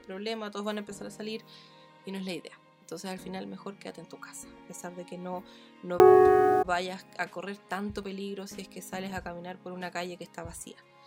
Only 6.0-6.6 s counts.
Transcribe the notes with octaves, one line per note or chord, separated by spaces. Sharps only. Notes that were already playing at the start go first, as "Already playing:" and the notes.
Already playing: F#4 G#4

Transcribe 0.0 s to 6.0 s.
problema, todos van a empezar a salir y no es la idea. Entonces al final mejor quédate en tu casa, a pesar de que no, no